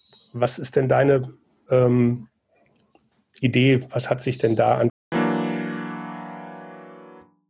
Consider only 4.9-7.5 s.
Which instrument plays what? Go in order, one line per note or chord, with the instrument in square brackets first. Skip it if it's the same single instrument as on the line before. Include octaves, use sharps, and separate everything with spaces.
[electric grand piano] E3 F#3 A#3 D4